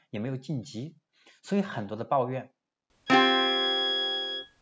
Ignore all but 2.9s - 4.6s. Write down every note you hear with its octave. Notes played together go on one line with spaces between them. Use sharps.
C4 F4 G4 G#6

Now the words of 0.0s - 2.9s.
也没有晋级，所以很多的抱怨